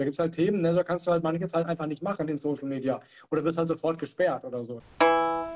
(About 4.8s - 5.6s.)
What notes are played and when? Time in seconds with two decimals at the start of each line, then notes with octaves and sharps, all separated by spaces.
5.00 E3 E4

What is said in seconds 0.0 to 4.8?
Da gibt es halt Themen, ne, da kannst du halt manches halt einfach nicht machen in Social Media. Oder wird halt sofort gesperrt oder so.